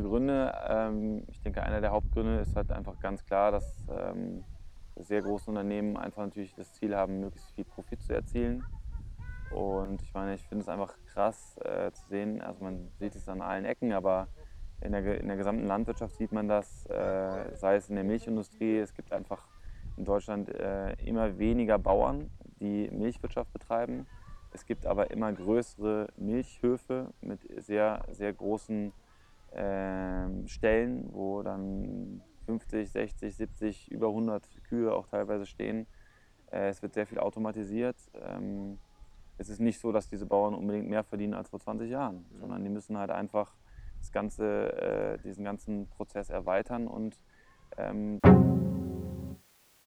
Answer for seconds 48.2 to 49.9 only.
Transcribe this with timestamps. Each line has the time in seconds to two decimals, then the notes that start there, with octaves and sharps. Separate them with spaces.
48.24 E2 G2 C3 F#3 G#3 C4